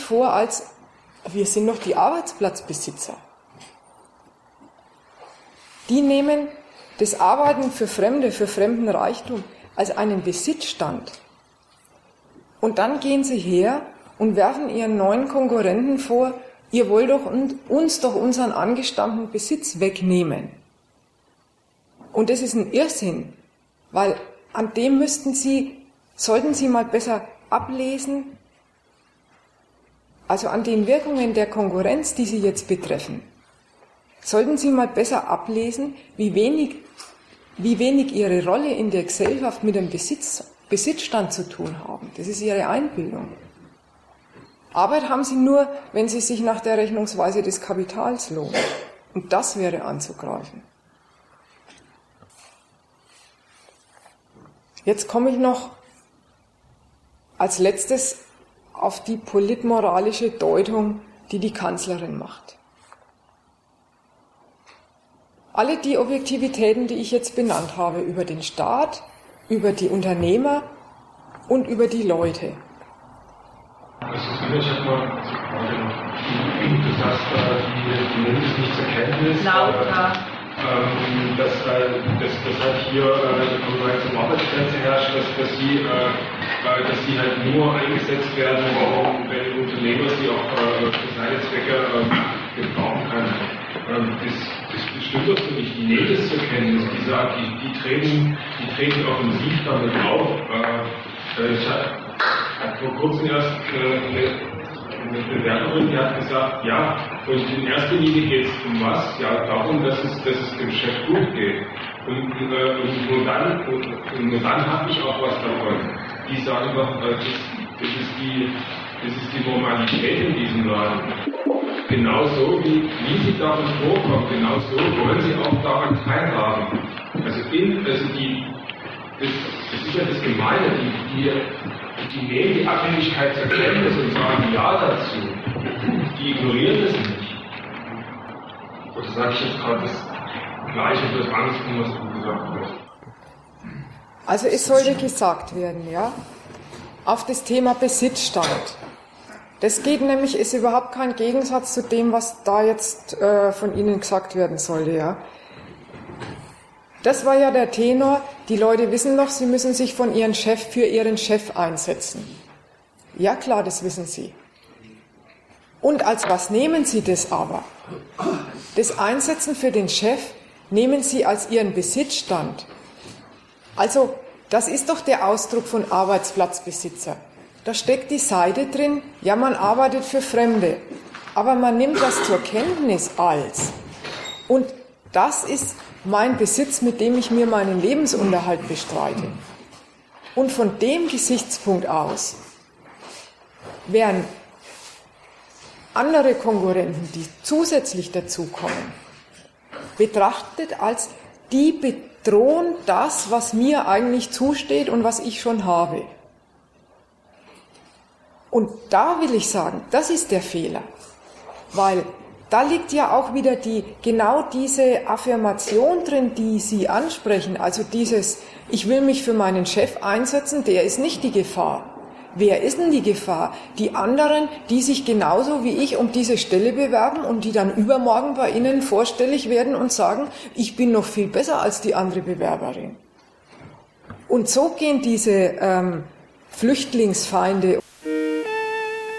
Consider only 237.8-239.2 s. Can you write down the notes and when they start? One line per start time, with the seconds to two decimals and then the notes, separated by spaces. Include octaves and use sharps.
238.04 D#4 A#4
238.46 A4 A5